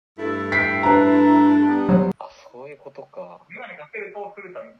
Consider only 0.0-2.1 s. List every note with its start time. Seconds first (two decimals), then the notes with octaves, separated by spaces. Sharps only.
0.19 G2 A3 E4 A4
0.52 G5 B6 C7
0.83 D4 B4 A#5
1.67 G3 B3
1.89 F#3 C5